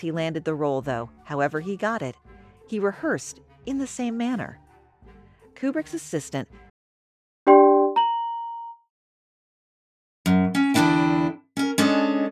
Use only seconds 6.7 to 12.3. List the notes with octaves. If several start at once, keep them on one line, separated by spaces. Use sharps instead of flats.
D4 G4 D5 G5 C6
A#5 F#7
F#2
C#4
E2 D3 C4 D4 E4 G5
C#4 A#4
G#3 C#4 D4 A4 C#5 D#5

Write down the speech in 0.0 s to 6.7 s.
he landed the role, though, however he got it, he rehearsed in the same manner. Kubrick's assistant